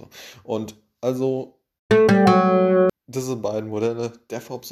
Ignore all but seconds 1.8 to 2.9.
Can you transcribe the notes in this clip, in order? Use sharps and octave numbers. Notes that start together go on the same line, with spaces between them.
A3
G3
F#3